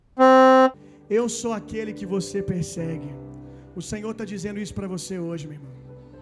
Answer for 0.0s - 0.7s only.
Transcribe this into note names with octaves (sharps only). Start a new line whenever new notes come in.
C4